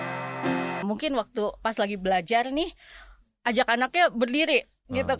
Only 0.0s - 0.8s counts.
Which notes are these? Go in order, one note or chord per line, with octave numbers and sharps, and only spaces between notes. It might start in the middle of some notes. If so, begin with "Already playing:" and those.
Already playing: C2 C3 F3 C4
C2 C3 F3 C4